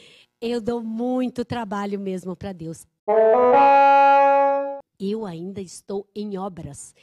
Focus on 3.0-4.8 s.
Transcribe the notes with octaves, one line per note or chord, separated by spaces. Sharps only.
G#3
A3
B3
C#4